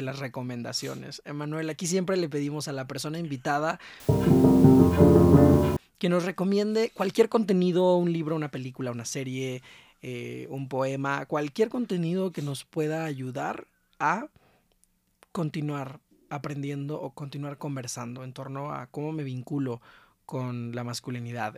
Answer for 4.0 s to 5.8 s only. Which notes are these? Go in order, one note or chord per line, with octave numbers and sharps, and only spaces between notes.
C2
C3 F3
C2
C3 F3
F2
C#3 F3 A3 D4
F2
C#3 F3 A3 D4
D2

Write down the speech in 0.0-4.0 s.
las recomendaciones. Emanuel, aquí siempre le pedimos a la persona invitada